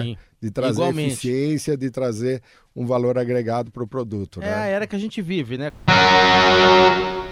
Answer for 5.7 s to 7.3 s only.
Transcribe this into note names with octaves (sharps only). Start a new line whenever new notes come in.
F#3 A#4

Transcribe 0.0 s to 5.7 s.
Sim, né? De trazer igualmente. eficiência, de trazer um valor agregado para o produto. É né? a era que a gente vive, né?